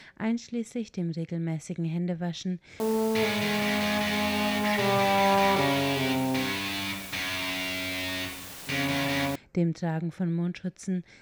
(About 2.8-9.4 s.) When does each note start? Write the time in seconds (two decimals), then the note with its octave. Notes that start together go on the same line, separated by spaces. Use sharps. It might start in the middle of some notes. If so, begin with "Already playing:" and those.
Already playing: A3
3.16 G#2
3.23 A2 G#3
3.42 E2
3.62 F2
3.81 F2
4.01 F2
4.79 B2 G3
4.99 G2
5.18 F#2
5.38 F2
5.57 F#2 C#3
5.96 C3
6.35 G2
7.13 F#2
8.69 F2 C#3
8.89 E2
9.09 F2